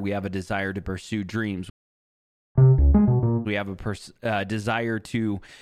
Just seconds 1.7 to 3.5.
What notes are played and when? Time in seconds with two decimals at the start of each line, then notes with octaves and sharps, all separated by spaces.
2.58 C3
2.78 C#2
2.94 G#3
3.07 B2
3.23 A#2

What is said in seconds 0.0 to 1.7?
We have a desire to pursue dreams.